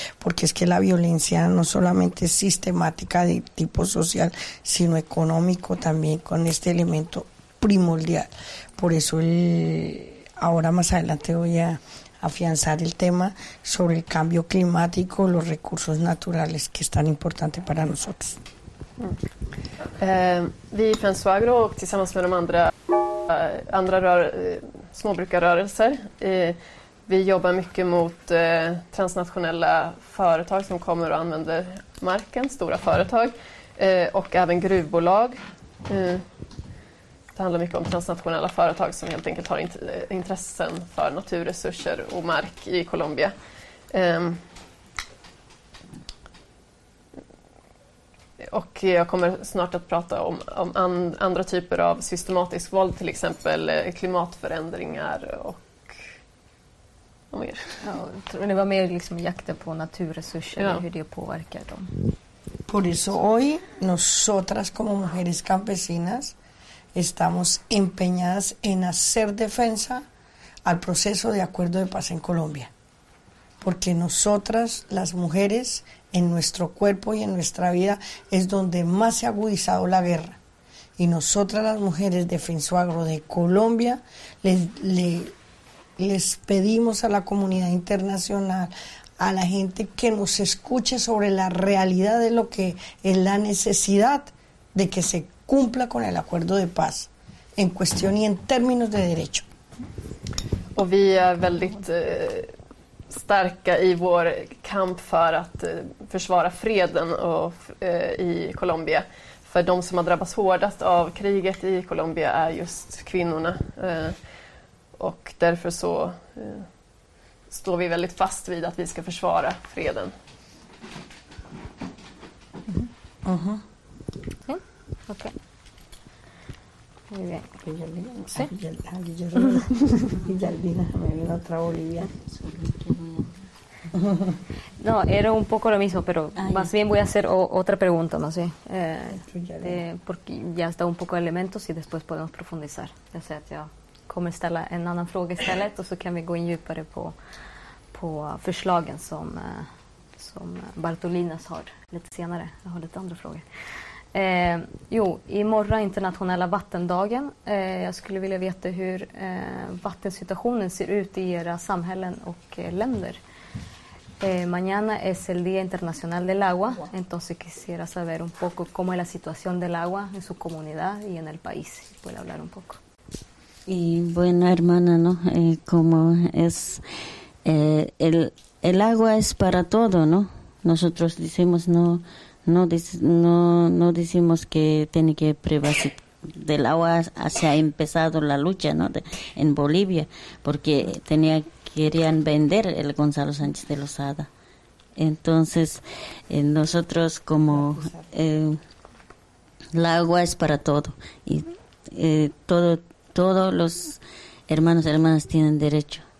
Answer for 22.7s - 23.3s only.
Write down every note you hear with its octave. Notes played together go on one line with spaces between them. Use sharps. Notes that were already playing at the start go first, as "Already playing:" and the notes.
F4 G#4 D#5 G#5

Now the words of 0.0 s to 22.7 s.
porque es que la violencia no solamente es sistemática de tipo social, sino económico también con este elemento primordial. Por eso el, ahora más adelante voy a afianzar el tema sobre el cambio climático, los recursos naturales, que es tan importante para nosotros. Eh, vi i Fensuagro och tillsammans med de